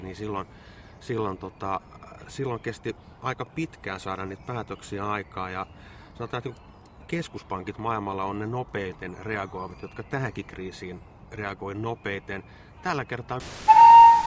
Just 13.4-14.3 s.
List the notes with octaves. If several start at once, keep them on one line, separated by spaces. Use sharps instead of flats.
A5
A#5